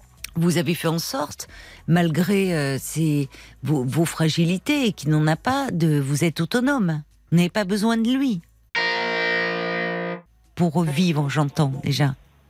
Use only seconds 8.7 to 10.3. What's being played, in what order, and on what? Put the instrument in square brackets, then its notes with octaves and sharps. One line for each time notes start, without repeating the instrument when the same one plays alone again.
[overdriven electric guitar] F3 A#4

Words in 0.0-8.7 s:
vous avez fait en sorte, malgré vos, vos, fragilités, qu'il n'en a pas, vous êtes autonome. Vous n'avez pas besoin de lui